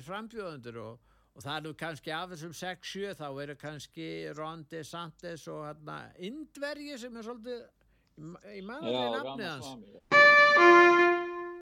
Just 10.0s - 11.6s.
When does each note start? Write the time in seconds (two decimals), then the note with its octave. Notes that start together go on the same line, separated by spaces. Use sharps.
10.11 D5
10.59 F4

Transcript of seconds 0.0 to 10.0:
frambjóðundur og, og það eru kannski af þessum 6-7 þá eru kannski Ron DeSantis og hérna Indvergi sem er svolítið í í nafnið hans.